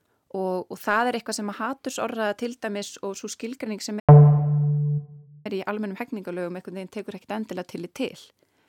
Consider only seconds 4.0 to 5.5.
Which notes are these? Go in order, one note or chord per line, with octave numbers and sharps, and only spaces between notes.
D3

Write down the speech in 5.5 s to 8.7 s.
er í almennum hegningalögum einhvern veginn tekur ekkert endilega til í til.